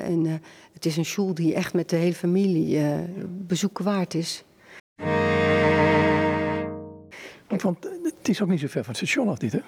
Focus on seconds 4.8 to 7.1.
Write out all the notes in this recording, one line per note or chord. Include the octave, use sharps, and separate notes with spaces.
F#2 D#3 G#3 A#3 D#4